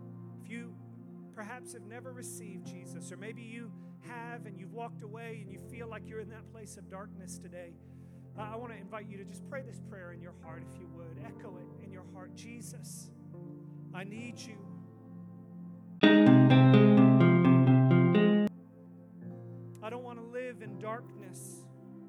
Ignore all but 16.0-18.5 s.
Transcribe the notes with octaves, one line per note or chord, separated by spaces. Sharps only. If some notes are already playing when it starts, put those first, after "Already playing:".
G#3 D#4
C3
C3 C4
G#3
C3
F3
C3
C3
F3
G#3